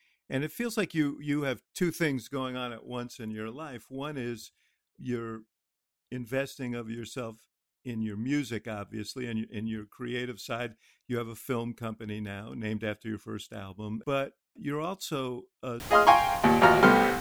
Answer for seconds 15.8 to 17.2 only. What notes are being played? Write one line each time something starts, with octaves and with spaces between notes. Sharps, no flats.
G#4 D#5 F5 C6 D#6 F6
F5 G5 G#5 A#5 C6 C#6
D#2 A#2
A1 D#2 F4 F#4 A#5 F6
C2 A3 B3 G4 C6 F6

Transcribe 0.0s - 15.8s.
And it feels like you you have two things going on at once in your life. One is you're investing of yourself in your music, obviously, and in your creative side. You have a film company now named after your first album, but you're also uh,